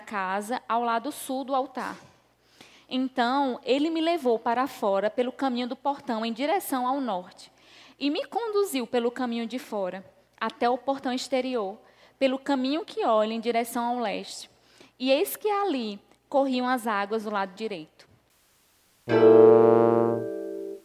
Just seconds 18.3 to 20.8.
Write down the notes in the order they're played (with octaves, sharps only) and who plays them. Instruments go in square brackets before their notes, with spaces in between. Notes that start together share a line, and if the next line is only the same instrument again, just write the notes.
[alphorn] A#2 [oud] G3 E4 A4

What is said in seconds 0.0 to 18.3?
casa ao lado sul do altar. Então ele me levou para fora pelo caminho do portão em direção ao norte e me conduziu pelo caminho de fora até o portão exterior, pelo caminho que olha em direção ao leste. E eis que ali corriam as águas do lado direito.